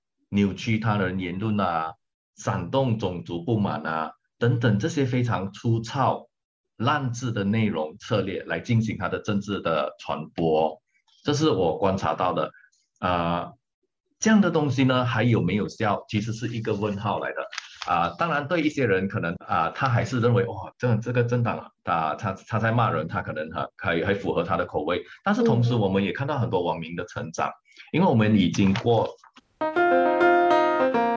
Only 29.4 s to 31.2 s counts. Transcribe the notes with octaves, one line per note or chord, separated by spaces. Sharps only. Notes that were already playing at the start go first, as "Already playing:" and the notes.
D#4
F4
C4
D#4
F4
D#4
C4
A#3